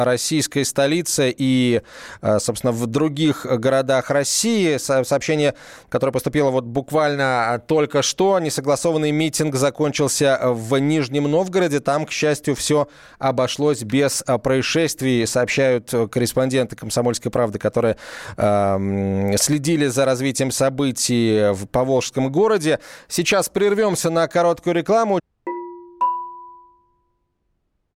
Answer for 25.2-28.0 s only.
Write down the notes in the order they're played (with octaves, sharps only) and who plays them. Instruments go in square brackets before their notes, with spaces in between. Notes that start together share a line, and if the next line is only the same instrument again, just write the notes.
[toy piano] F4
B5